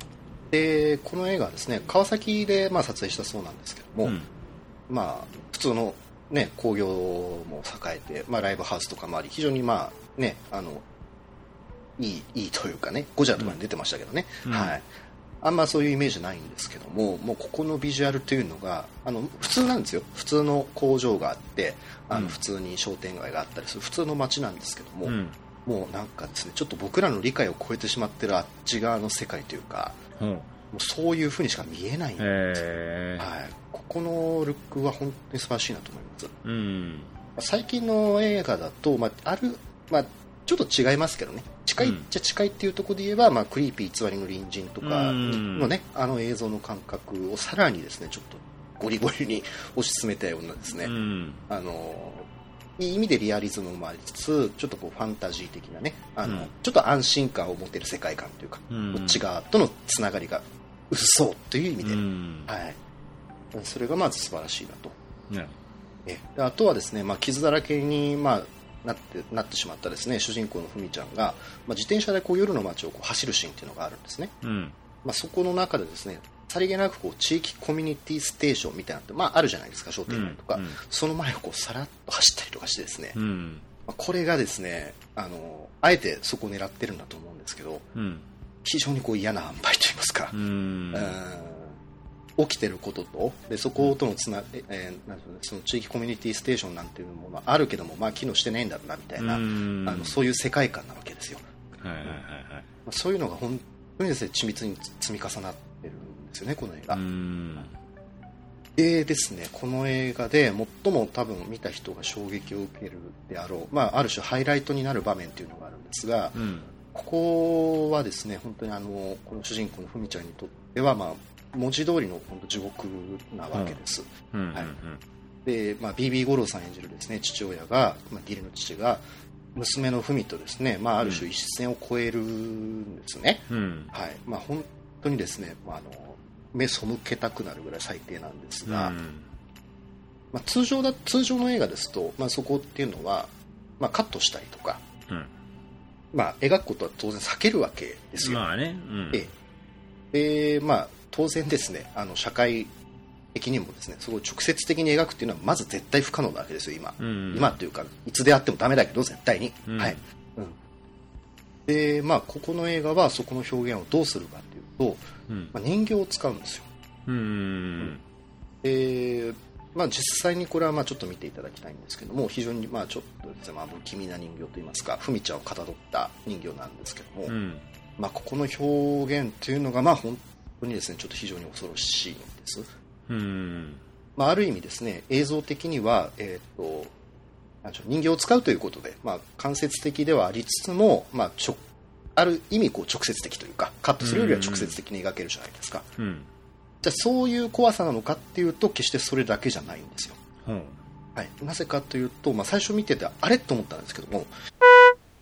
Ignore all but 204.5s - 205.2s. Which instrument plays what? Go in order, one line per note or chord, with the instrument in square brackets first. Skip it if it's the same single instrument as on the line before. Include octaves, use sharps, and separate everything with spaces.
[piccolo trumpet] B4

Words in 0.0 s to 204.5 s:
でこの映画はですね川崎でまあ撮影したそうなんですけども、うん。まあ普通のね工業も栄えて、まあ、ライブハウスとかもあり非常にまあねあのいいいいというかねゴジラとかに出てましたけどね、うんはいあんまそういうイメージないんですけどももうここのビジュアルというのがあの普通なんですよ普通の工場があってあうんの普通に商店街があったりする普通の街なんですけども、うん。もうなんかですねちょっと僕らの理解を超えてしまってるあっち側の世界というかほう。もうそういうふうにしか見えないんでへえ。はい、ここのルックは本当に素晴らしいなと思いますうん。最近の映画だと、まあ、ある、まあ、ちょっと違いますけどね近いっうんちゃ近いっていうところで言えば、まあ、クリーピー偽りの隣人とかうんのね、あの映像の感覚をさらにですねちょっとゴリゴリに推し進めたようなですね、うん。あのいい意味でリアリズムもありつつちょっとこうファンタジー的なねあの、うんちょっと安心感を持てる世界観というか、うんこっち側とのつながりが薄そうという意味で、うん。はい、それがまず素晴らしいなと。ね。えであとはですね、まあ、傷だらけに、まあ、なってなってしまったですね主人公のふみちゃんが、まあ、自転車でこう夜の街をこう走るシーンっていうのがあるんですね、うん。まあ、そこの中でですねさりげなくこう地域コミュニティステーションみたいなのって、まあ、あるじゃないですか商店街とか、うんうんその前をこうさらっと走ったりとかしてですね、うん。まあ、これがですねあのあえてそこを狙ってるんだと思うんですけどうん。非常にこう嫌な塩梅といいますか、うん。うん起きてることとでそことのつな、ええーなんその地域コミュニティステーションなんていうものはあるけども、まあ、機能してないんだろうなみたいな、うんあのそういう世界観なわけですよ、はいはいはいそういうのが本当にですね緻密に積み重なってるんですよねこの映画、うん。でですねこの映画で最も多分見た人が衝撃を受けるであろう、まあ、ある種ハイライトになる場面っていうのがあるんですが、うん。ここはですね本当にあのこの主人公のふみちゃんにとっては、まあ、文字通りの本当地獄なわけです、うん。はい で、まあ、BB 五郎さん演じるですね父親が、まあ、義理の父が 娘の文とですね、まあ、ある種一線を越えるんですね、うん。はいまあ、本当にですね、まあ、あの目背けたくなるぐらい最低なんですが、うん。まあ、通常だ通常の映画ですと、まあ、そこっていうのは、まあ、カットしたりとか、うん。まあ、描くことは当然避けるわけですよ、まあね。うん。ええでまあ、当然ですねあの社会的にもですねそこを直接的に描くっていうのはまず絶対不可能なわけですよ今、うん。今というかいつであってもダメだけど絶対に、うん。はい、うん、でまあここの映画はそこの表現をどうするかっていうと、うん。まあ、人形を使うんですよ。うん。でまあ、実際にこれはまあちょっと見ていただきたいんですけども非常にまあちょっとですね、まあ、不気味な人形といいますかふみちゃんをかたどった人形なんですけども、うん。まあ、ここの表現というのがまあ本当にですねちょっと非常に恐ろしいんです、うん。まあ、ある意味ですね映像的には、えー、と人形を使うということで、まあ、間接的ではありつつも、まあ、ちょある意味こう直接的というかカットするよりは直接的に描けるじゃないですか、うん。じゃあそういう怖さなのかっていうと決してそれだけじゃないんですよほう。はい、なぜかというと、まあ、最初見ててあれと思ったんですけども